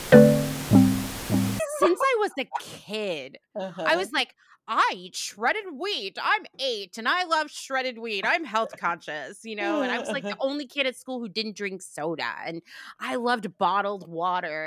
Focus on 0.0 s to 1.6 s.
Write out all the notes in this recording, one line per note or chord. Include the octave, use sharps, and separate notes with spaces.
D3 A3 C4 B4 D5
A2 G3 C4
A2 G3 C4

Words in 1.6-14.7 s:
since I was a kid, Uh-huh. I was like, I eat shredded wheat. I'm eight and I love shredded wheat. I'm health conscious, you know? And I was like the only kid at school who didn't drink soda. And I loved bottled water.